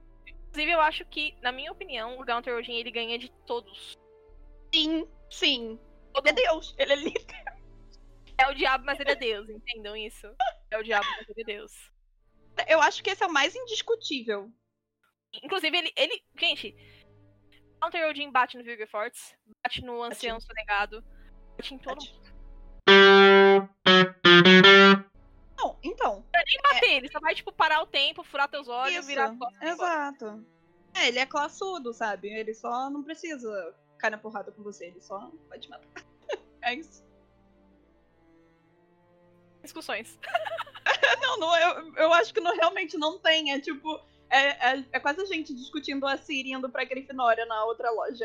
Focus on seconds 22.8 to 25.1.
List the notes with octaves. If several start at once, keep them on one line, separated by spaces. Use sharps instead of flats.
G3
F#3
F3
F#3
G3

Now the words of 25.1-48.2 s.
Não, então. Nem bater, ele só vai, tipo, parar o tempo, furar teus olhos, Isso, virar as costas. exato. É, ele é classudo, sabe? Ele só não precisa cair na porrada com você, ele só vai te matar. É isso. Discussões. Não, não eu, eu acho que não, realmente não tem. É tipo. É, é, é quase a gente discutindo a Siri indo pra Grifinória na outra loja.